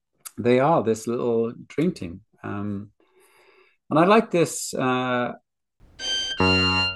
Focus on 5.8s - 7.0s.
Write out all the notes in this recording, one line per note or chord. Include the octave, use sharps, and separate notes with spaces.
G6
F#2 F6